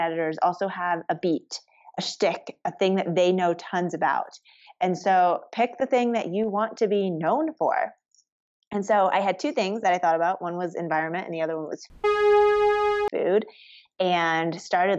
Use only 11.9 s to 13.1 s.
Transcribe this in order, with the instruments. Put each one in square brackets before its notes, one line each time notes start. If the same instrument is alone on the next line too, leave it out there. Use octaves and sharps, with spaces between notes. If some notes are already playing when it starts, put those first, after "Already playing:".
[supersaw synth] G#4